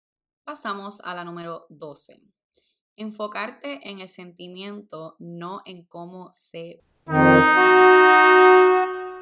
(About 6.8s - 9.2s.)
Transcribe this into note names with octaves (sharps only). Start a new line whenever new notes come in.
F2 D#3 D#4
F#4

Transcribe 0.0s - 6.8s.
Pasamos a la número 12. Enfocarte en el sentimiento, no en cómo se